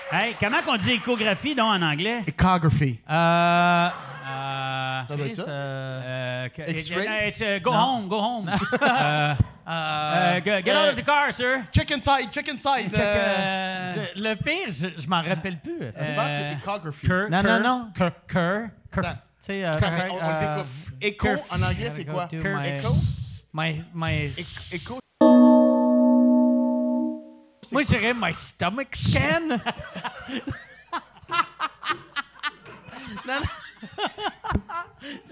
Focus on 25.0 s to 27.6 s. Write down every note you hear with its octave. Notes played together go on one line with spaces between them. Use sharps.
B3 D#4 C#5 D#5 A5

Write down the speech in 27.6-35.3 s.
c'est moi, je dirais my stomach scan. non, non.